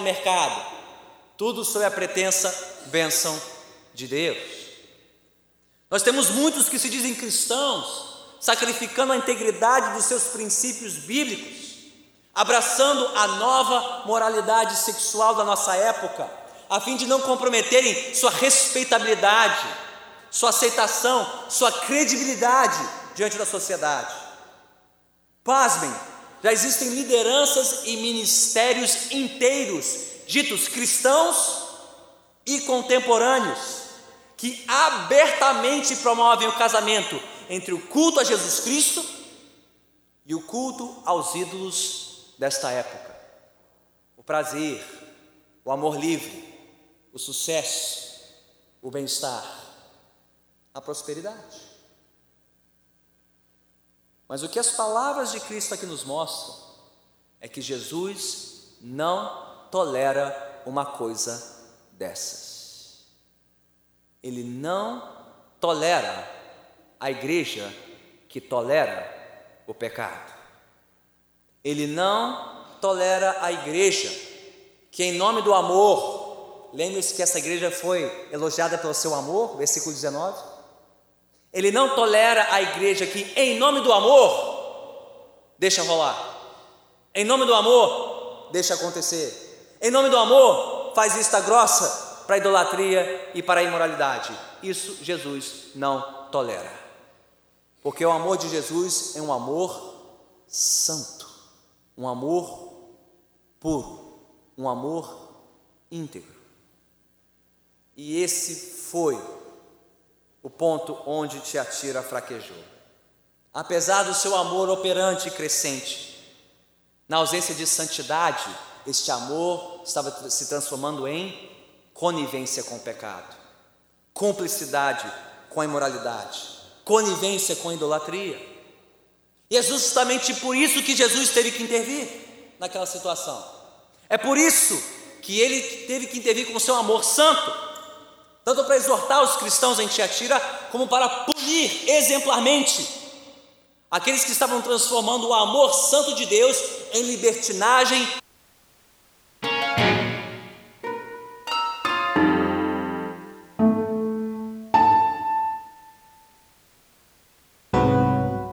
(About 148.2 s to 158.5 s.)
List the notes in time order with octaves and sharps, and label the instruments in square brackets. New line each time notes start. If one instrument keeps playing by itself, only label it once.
[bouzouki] A#3 [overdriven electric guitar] C#4
[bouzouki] F5
[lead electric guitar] A#2 F#3 [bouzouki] D#3 G#3 [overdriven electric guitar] A#3 B3
[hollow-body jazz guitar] A#4 B4
[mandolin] A#5 E6
[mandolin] F4 F5 [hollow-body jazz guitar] C#5 [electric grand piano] D#6
[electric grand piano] F2 [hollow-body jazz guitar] G3 [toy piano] D#4
[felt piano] A3
A5
[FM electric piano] C2 G#2 F#3 B3 F#4 B4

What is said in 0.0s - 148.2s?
mercado tudo sob a pretensa bênção de Deus. Nós temos muitos que se dizem cristãos, sacrificando a integridade dos seus princípios bíblicos, abraçando a nova moralidade sexual da nossa época, a fim de não comprometerem sua respeitabilidade, sua aceitação, sua credibilidade diante da sociedade. Pasmem, já existem lideranças e ministérios inteiros ditos cristãos e contemporâneos, que abertamente promovem o casamento entre o culto a Jesus Cristo e o culto aos ídolos desta época. O prazer, o amor livre, o sucesso, o bem-estar, a prosperidade. Mas o que as palavras de Cristo aqui nos mostram é que Jesus não tolera uma coisa dessas. Ele não tolera a igreja que tolera o pecado. Ele não tolera a igreja que, em nome do amor, lembre-se que essa igreja foi elogiada pelo seu amor, versículo 19. Ele não tolera a igreja que, em nome do amor, deixa rolar. Em nome do amor, deixa acontecer. Em nome do amor, faz vista grossa para a idolatria e para a imoralidade. Isso Jesus não tolera. Porque o amor de Jesus é um amor santo, um amor puro, um amor íntegro. E esse foi o ponto onde Tiatira fraquejou. Apesar do seu amor operante e crescente, na ausência de santidade, este amor estava se transformando em conivência com o pecado, cumplicidade com a imoralidade, conivência com a idolatria. E é justamente por isso que Jesus teve que intervir naquela situação. É por isso que ele teve que intervir com o seu amor santo, tanto para exortar os cristãos em Tiatira, como para punir exemplarmente aqueles que estavam transformando o amor santo de Deus em libertinagem